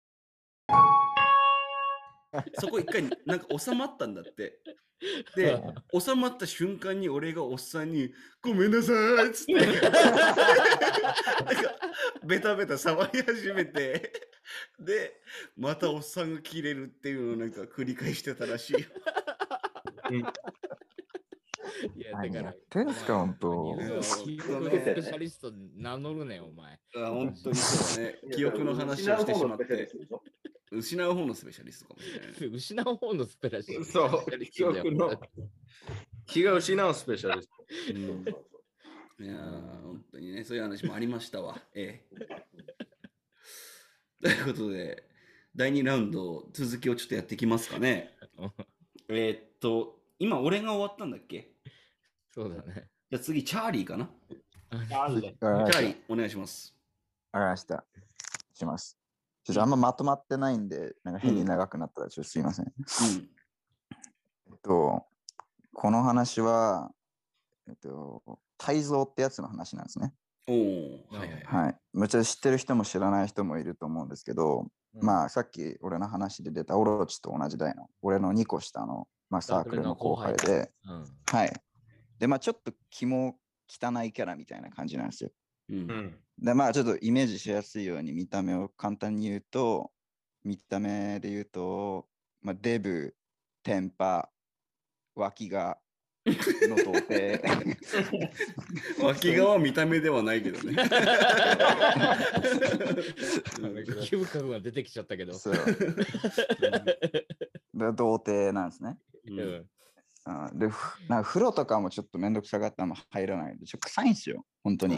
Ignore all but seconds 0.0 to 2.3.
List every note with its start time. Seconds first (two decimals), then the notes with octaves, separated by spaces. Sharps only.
0.69 G#5 C#6
1.17 C#5